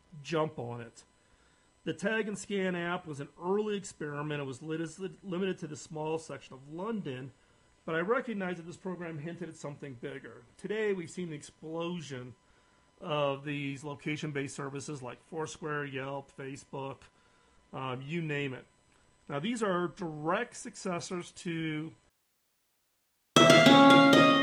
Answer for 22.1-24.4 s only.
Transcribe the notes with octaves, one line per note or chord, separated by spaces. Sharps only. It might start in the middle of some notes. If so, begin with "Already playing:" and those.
E5
F5
C#4
F5
D#5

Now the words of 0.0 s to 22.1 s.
jump on it. The Tag and Scan app was an early experiment. It was limited to the small section of London, but I recognize that this program hinted at something bigger. Today, we've seen the explosion of these location based services like Foursquare, Yelp, Facebook, um, you name it. Now, these are direct successors to